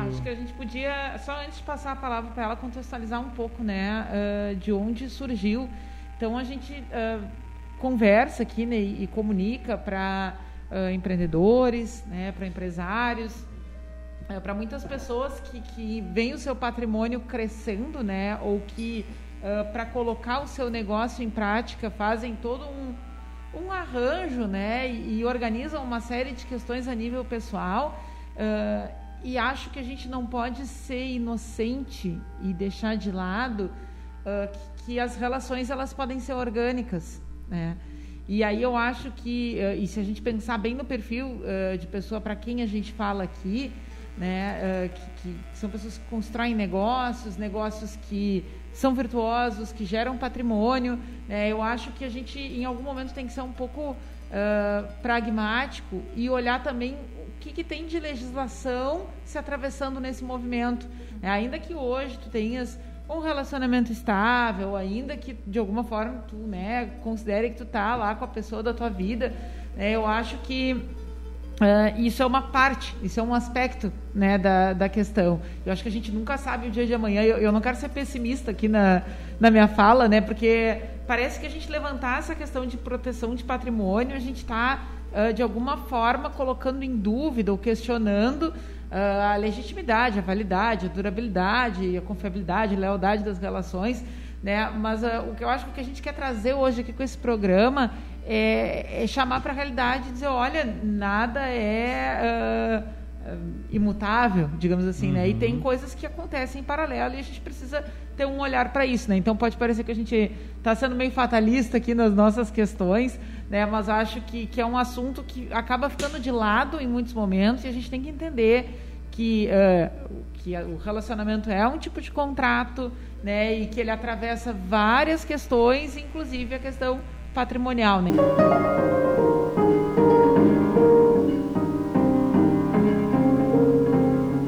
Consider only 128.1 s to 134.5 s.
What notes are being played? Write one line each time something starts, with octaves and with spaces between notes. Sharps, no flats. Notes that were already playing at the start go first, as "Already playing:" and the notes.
Already playing: G2 D#3
C#5
G2 D#3 D#5
F5
D#5
G2 D#3 C5
C5
C5
G2 D#3 A#4
G2 D#3 G#4
G2 D#3 A#4
A#4
C#4
G2 D#3 G#3
G2 D#3 A#3
G2 D#3 C#4
G2 D#3 D#4
G2 D#3 C4
G2 D#3
F2 C#3 G#3
F2 C#3 C4
C#4
C4
F2 C#3 A#3
C#4
F2 C#3 C4
C#3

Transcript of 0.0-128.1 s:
acho que a gente podia, só antes de passar a palavra para ela, contextualizar um pouco, né, ah, de onde surgiu. Então a gente ah, conversa aqui né, e, comunica para empreendedores, né, para empresários, para muitas pessoas que, que veem o seu patrimônio crescendo, né, ou que para colocar o seu negócio em prática fazem todo um, um arranjo, né, e, e organizam uma série de questões a nível pessoal. ah, e acho que a gente não pode ser inocente e deixar de lado ah, que, que as relações elas podem ser orgânicas, né? E aí eu acho que, uh, e se a gente pensar bem no perfil uh, de pessoa para quem a gente fala aqui, né, uh, que, que, são pessoas que constroem negócios, negócios que são virtuosos, que geram patrimônio, né, eu acho que a gente, em algum momento, tem que ser um pouco pragmático e olhar também o que, que, tem de legislação se atravessando nesse movimento. Né, ainda que hoje tu tenhas um relacionamento estável, ainda que de alguma forma tu né, considere que tu tá lá com a pessoa da tua vida, né, eu acho que uh, isso é uma parte, isso é um aspecto né, da, da questão. Eu acho que a gente nunca sabe o dia de amanhã. Eu, eu não quero ser pessimista aqui na, na minha fala, né, porque parece que a gente levantar essa questão de proteção de patrimônio, a gente está, uh, de alguma forma, colocando em dúvida ou questionando ah, a legitimidade, a validade, a durabilidade, a confiabilidade, a lealdade das relações. Né? Mas uh, o que eu acho que o que a gente quer trazer hoje aqui com esse programa é, é chamar para a realidade e dizer, olha, nada é uh, imutável, digamos assim, uhum. né? E tem uhum. coisas que acontecem em paralelo e a gente precisa ter um olhar para isso, né? Então pode parecer que a gente está sendo meio fatalista aqui nas nossas questões, né? Mas acho que, que é um assunto que acaba ficando de lado em muitos momentos e a gente tem que entender que, uh, que o relacionamento é um tipo de contrato, né? E que ele atravessa várias questões, inclusive a questão patrimonial, né?